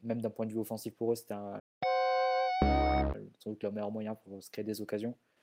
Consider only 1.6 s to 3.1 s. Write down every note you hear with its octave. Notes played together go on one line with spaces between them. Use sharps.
C5 F#5
C#2 D#4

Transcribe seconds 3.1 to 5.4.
sans doute le meilleur moyen pour se créer des occasions.